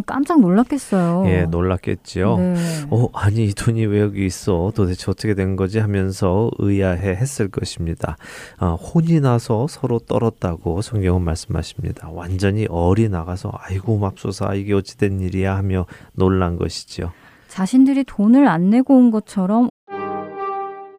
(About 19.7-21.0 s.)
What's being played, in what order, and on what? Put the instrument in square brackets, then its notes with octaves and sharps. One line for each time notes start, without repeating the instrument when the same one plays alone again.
[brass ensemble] G2 D#3 G#3 G4
G4